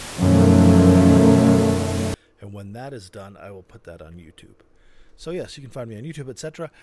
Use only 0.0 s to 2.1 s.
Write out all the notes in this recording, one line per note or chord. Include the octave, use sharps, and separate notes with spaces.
F#2 B2 D#3 F3 A3